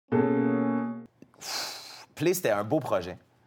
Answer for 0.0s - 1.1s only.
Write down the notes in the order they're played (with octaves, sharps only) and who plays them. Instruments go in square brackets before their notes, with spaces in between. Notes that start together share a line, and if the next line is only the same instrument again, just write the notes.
[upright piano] B2 A4 [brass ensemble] A#3 C#4 [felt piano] G#4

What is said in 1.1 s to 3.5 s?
Play, c'était un beau projet.